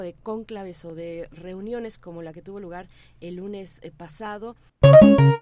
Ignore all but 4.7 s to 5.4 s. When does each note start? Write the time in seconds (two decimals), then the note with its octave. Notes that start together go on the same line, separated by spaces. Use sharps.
4.83 C#3 C#5
4.93 D#5
5.01 G#3 C#4 C#5
5.18 C#3 A#4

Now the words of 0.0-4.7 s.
de cónclaves o de reuniones como la que tuvo lugar el lunes eh, pasado,